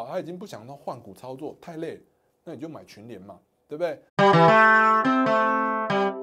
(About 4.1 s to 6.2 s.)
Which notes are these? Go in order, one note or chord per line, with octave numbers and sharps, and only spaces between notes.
G3
E3
A3
C4
A3
G3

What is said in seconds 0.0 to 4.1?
他已经不想到换股操作太累，那你就买群联嘛，对不对？